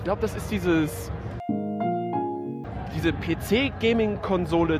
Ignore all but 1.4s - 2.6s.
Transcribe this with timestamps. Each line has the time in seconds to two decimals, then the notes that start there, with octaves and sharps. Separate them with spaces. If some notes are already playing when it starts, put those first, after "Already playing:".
Already playing: F5
1.49 G#2 D#3 G#3
1.80 A#2 F3 A#3 F4 F5
2.12 G#2 G#3 C#4 F4 G#5
2.45 C#3 A#3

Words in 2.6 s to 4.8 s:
diese PC-Gaming-Konsole